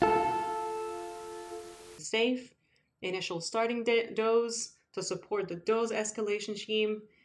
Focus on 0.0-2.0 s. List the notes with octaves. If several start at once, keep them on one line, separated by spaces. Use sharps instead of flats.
F4 A4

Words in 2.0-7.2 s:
safe initial starting dose to support the dose escalation scheme,